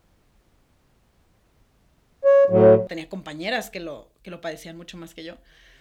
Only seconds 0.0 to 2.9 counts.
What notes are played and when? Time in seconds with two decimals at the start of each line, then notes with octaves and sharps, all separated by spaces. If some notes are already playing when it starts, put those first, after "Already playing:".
2.25 C#5
2.50 A2 F#3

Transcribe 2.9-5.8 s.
Tenía compañeras que lo, que lo padecían mucho más que yo.